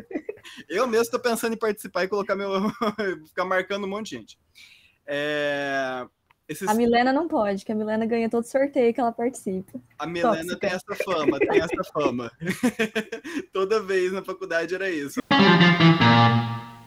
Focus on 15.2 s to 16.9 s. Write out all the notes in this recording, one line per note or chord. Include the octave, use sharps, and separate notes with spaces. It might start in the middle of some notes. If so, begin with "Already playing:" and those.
C#4
G3
F3
F3
E3
A#2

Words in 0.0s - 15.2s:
Eu mesmo estou pensando em participar e colocar meu. ficar marcando um monte de gente. É... Esses... A Milena não pode, que a Milena ganha todo sorteio que ela participa. A Milena Tóxica. tem essa fama, tem essa fama. Toda vez na faculdade era isso.